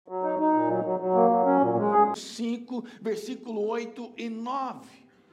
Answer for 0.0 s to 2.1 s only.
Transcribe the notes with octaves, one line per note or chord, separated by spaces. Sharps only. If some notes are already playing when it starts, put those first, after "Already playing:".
F#3
D#4
D#4
A#2
F#3
F#3
F#3
A#3
F#3
C#4
A#2
G#3
G#4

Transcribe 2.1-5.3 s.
5, versículo 8 e 9.